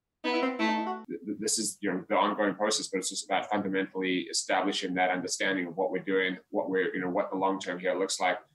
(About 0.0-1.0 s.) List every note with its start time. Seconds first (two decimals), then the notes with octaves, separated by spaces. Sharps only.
0.24 B3 D#4
0.33 E4
0.42 C4
0.59 A3 E4
0.68 D#4
0.77 E4
0.86 F#4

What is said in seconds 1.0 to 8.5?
this is you know the ongoing process, but it's just about fundamentally establishing that understanding of what we're doing, what we're you know what the long term here looks like,